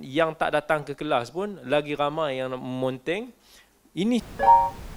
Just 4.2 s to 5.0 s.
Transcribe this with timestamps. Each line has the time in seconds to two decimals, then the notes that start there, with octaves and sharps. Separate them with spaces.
4.39 C#5
4.43 G5
4.46 A#5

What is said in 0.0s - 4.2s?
yang tak datang ke kelas pun lagi ramai yang memonteng. Ini